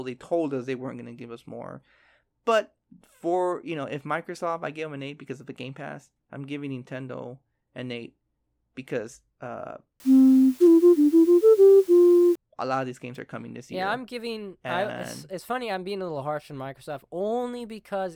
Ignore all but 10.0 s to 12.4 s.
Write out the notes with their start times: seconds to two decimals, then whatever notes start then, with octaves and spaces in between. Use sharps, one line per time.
10.06 C4
10.61 F4
10.67 E4
10.82 F4
10.97 D4
11.12 E4
11.27 F4
11.42 A4
11.58 G4
11.88 F4